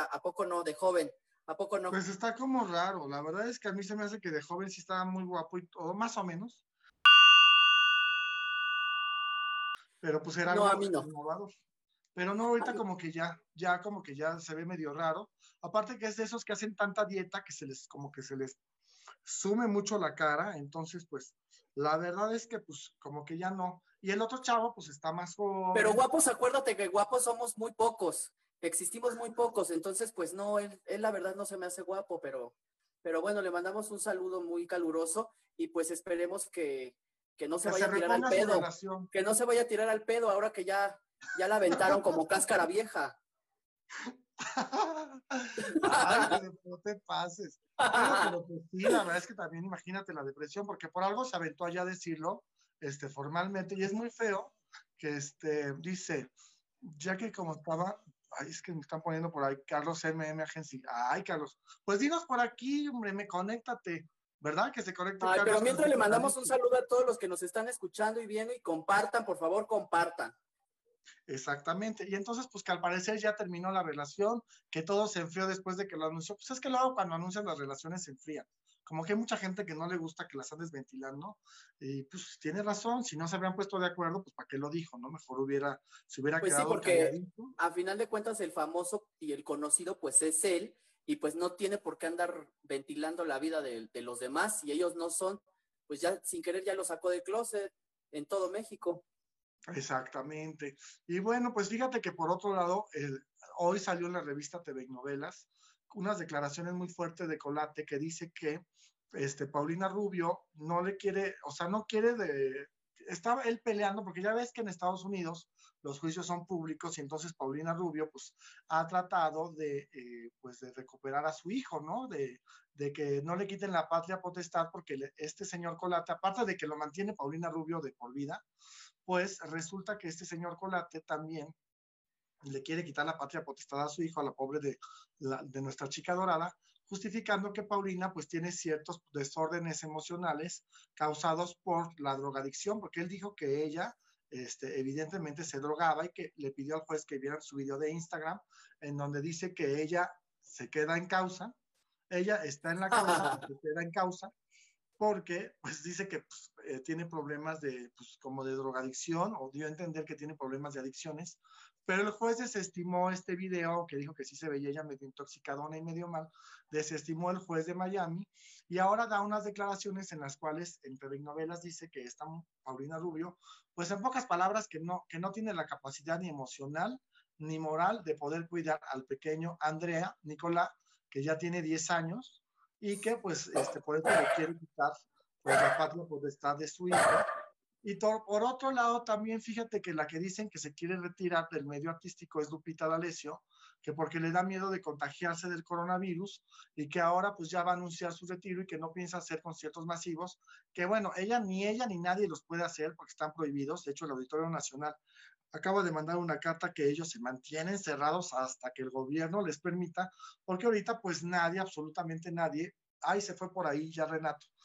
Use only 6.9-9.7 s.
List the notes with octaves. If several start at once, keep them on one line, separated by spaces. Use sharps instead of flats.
D6 F#6 F7